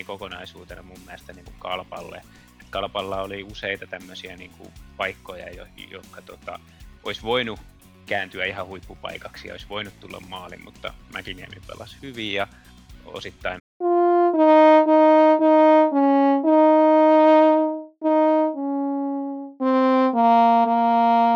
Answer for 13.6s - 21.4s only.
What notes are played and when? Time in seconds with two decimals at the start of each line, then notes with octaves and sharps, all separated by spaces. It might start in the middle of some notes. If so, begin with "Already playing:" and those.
13.81 F4
14.34 D#4
14.86 D#4
15.40 D#4
15.92 C#4
16.45 D#4
18.03 D#4
18.56 C#4
19.61 C4
20.14 A#3
20.66 A#3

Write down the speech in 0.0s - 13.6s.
kokonaisuutena mun mielestä niin kuin Kalpalle– Kalpalla oli useita tämmöisiä niin kuin paikkoja, jo, jotka tota, olisi voinut kääntyä ihan huippupaikaksi ja olisi voinut tulla maali, mutta Mäkiniemi pelasi hyvin ja osittain